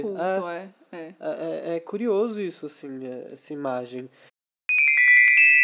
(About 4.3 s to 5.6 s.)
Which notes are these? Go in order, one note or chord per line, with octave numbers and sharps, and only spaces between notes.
D#7
D7
C7
B6
B6
C7
D7
E7